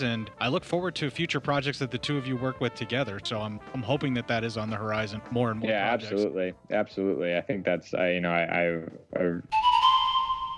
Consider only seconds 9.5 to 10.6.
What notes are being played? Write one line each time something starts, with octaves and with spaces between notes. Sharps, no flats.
A5
B5
A#5
C6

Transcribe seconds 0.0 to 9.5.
and I look forward to future projects that the two of you work with together. So I'm I'm hoping that that is on the horizon more and more. Yeah, projects. absolutely, absolutely. I think that's I you know I I, I,